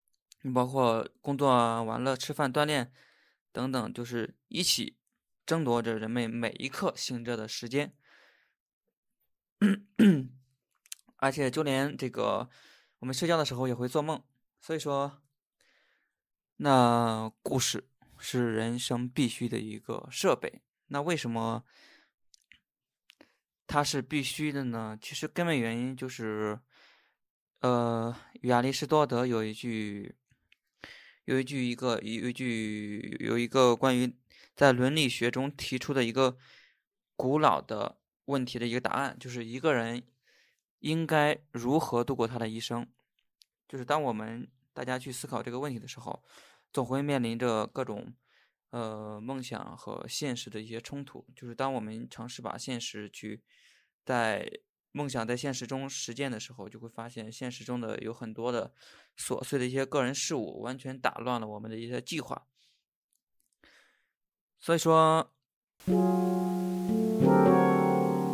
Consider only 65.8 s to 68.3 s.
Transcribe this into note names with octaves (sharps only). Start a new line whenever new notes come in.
F#3 F4 G#4
A3
D3 F#3 C4 G4 A4 A#4
C4 F#4 C#5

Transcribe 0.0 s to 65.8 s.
你包括工作、玩乐、吃饭、锻炼等等，就是一起争夺着人们每一刻醒着的时间。而且就连这个我们睡觉的时候也会做梦，所以说那故事。是人生必须的一个设备。那为什么它是必须的呢？其实根本原因就是，呃，亚里士多德有一句，有一句一个有一句有一个关于在伦理学中提出的一个古老的问题的一个答案，就是一个人应该如何度过他的一生。就是当我们大家去思考这个问题的时候。总会面临着各种，呃，梦想和现实的一些冲突。就是当我们尝试把现实去在梦想在现实中实践的时候，就会发现现实中的有很多的琐碎的一些个人事物，完全打乱了我们的一些计划。所以说，